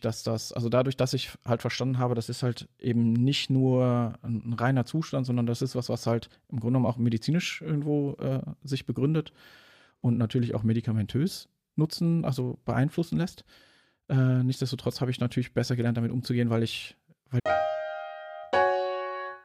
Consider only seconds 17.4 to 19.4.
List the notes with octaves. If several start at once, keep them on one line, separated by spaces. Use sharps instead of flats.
D#5 F5 G5
F#4 C#5 F#5 G#5